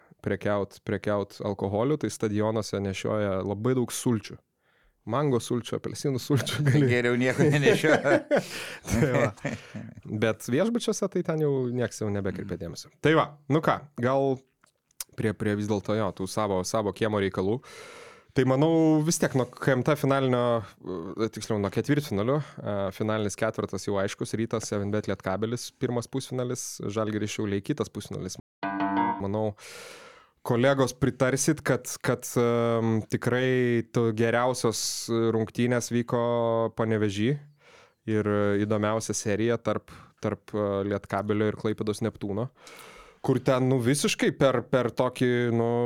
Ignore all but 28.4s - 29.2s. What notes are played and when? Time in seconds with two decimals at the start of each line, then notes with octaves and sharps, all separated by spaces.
28.63 G2
28.80 G2
28.97 A#2